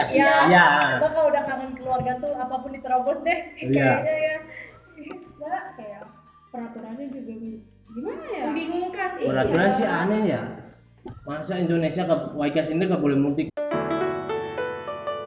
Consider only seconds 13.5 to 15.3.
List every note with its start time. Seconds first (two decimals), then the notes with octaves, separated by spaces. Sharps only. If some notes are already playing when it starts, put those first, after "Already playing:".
13.57 D4
13.71 E2 D3 F#3 A3 E4
13.90 E4
14.01 F#4
14.29 A4
14.58 B4
14.87 D5
15.07 D5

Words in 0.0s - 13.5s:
Iya. iya. Gua kalau udah kangen keluarga tuh apa pun diterobos deh Iya. kayaknya ya. Nah kayak peraturannya juga gimana ya? Membingungkan sih peraturan Iya. sih aneh ya. Masa Indonesia ke warga sini gak boleh mudik.